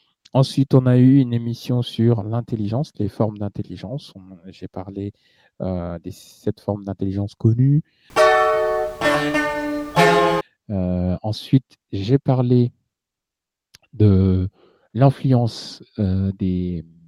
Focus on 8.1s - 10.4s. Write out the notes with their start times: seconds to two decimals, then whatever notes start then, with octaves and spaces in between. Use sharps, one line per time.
8.16 F#4 A4 D#5
9.01 A2 D4
9.14 D3
9.34 D4
9.96 E3 F3 G#4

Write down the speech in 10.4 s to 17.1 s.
Euh, ensuite, j'ai parlé de l'influence euh, des